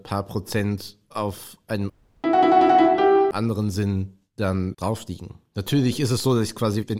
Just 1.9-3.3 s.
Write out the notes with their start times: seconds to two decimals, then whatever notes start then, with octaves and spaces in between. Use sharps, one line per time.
2.24 E4
2.33 F#4
2.43 E4
2.52 F#4
2.61 E4
2.69 F#4
2.78 E4
2.98 G4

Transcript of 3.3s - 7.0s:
anderen Sinn dann drauf liegen. Natürlich ist es so, dass ich quasi, wenn